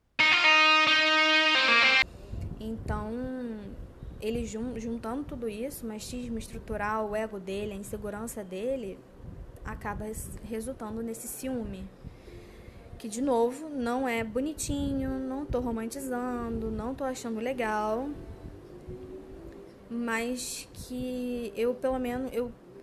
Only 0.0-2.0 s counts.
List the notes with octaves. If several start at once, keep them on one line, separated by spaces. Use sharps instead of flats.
D#4
F4
D#4
D#4
C4
A#3
C4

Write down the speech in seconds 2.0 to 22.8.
Então, ele juntando tudo isso, machismo estrutural, o ego dele, a insegurança dele, acaba resultando nesse ciúme que de novo não é bonitinho, não tô romantizando, não tô achando legal, mas que eu pelo menos eu